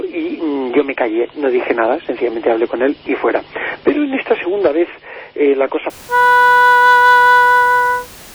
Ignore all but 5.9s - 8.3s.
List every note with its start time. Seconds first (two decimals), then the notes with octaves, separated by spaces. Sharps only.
6.12 B4